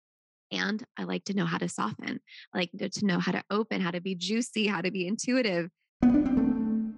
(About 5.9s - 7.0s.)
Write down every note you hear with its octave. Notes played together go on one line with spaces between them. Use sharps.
B3
D4
C4
A3